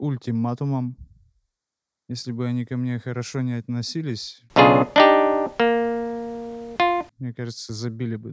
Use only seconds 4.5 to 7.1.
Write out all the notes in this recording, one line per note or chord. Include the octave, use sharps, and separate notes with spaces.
B1 C#3 D4 F4 G#4
D4 D#4 G4
A#3
F4